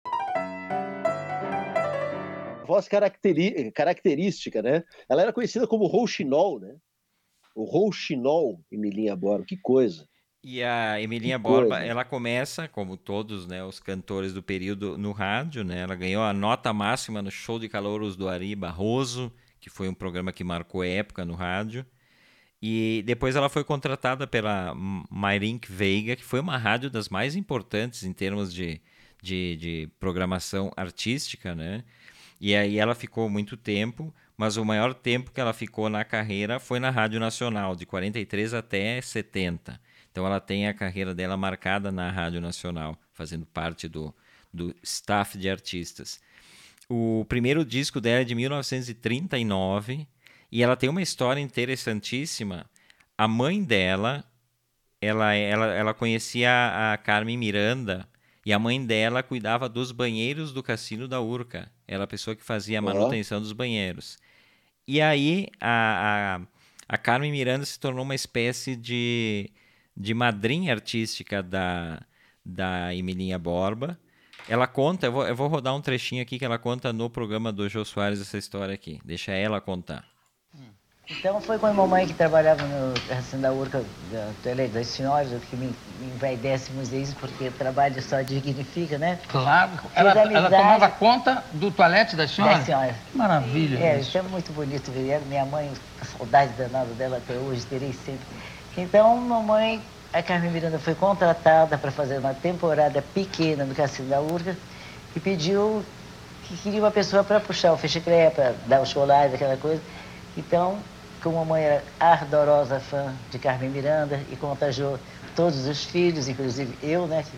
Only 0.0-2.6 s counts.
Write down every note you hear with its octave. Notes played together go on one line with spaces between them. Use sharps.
B5
A#5
G5
F#5
F#2 E5
C#3 G3 F#5
G1 E5
F#5
F#2 C#3 G3
G5
G1 E5
D5
C#5
D5
G2 F#3
A#2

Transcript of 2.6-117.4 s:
voz característica, né? Ela era conhecida como rouxinol, né? O rouxinol, Emilinha Borba, que coisa. E a Emilinha Borba, ela começa, como todos né, os cantores do período, no rádio, né? Ela ganhou a nota máxima no show de calouros do Ari Barroso, que foi um programa que marcou época no rádio. E depois ela foi contratada pela Mairink Veiga, que foi uma rádio das mais importantes em termos de, de, de, programação artística, né? E aí ela ficou muito tempo, mas o maior tempo que ela ficou na carreira foi na Rádio Nacional, de 43 até 70. Então ela tem a carreira dela marcada na Rádio Nacional, fazendo parte do, do staff de artistas. O primeiro disco dela é de 1939 e ela tem uma história interessantíssima. A mãe dela, ela, ela, ela conhecia a Carmen Miranda e a mãe dela cuidava dos banheiros do cassino da Urca. Era a pessoa que fazia a manutenção dos banheiros. E aí a, a, a Carmen Miranda se tornou uma espécie de, de madrinha artística da, da Emilinha Borba. Ela conta, eu vou, eu vou rodar um trechinho aqui que ela conta no programa do Jô Soares essa história aqui. Deixa ela contar. Então foi com a mamãe que trabalhava no Ração da Urca da Tele das Senhoras, que me, me envaidécemos isso, porque trabalho só dignifica, né? Claro. Ela, ela, tomava conta do toalete das senhoras? Das senhoras. Maravilha. É, isso é muito bonito ver. Minha mãe, a saudade danada dela até hoje, terei sempre. Então, mamãe, a Carmen Miranda foi contratada para fazer uma temporada pequena no Cassino da Urca e pediu que queria uma pessoa para puxar o fecheclé, para dar os colares, aquela coisa. Então, como a mãe era ardorosa fã de Carmen Miranda e contagiou todos os filhos, inclusive eu, né, que